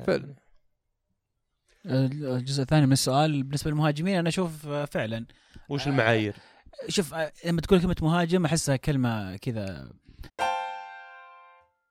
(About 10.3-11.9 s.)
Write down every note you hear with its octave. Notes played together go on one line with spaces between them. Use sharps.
C5 F5 G5 A5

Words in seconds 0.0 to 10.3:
فعلا. الجزء الثاني من السؤال بالنسبة للمهاجمين أنا أشوف آه، فعلا وش آه، المعايير؟ شوف آه، لما تقول كلمة مهاجم أحسها كلمة كذا